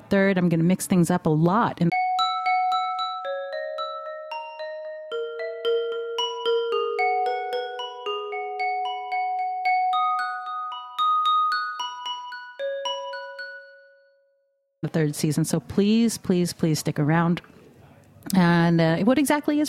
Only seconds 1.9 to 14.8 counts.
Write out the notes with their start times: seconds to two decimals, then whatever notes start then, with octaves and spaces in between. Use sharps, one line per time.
1.92 F#5
2.19 E6
2.46 F#5
2.72 E6
2.99 E6
3.25 C#5
3.53 D#5
3.78 E6
4.06 D#5
4.31 A#5
4.59 D#5
4.85 D#5
5.12 A#4
5.39 E5
5.65 A#4
5.92 A#4
6.18 B5
6.46 A#4
6.72 G#4
6.99 F#5
7.26 B4
7.53 B4
7.79 B5
8.06 G#4
8.32 F#5
8.60 F#5
8.85 B5
9.12 F#5
9.39 F#5
9.65 F#5
9.93 D#6
10.19 F#6
10.46 D#6
10.72 B5
10.99 D#6
11.26 D#6
11.52 F#6
11.80 B5
12.06 B5
12.32 F#6
12.59 C#5
12.85 B5
13.13 F#6
13.39 F#6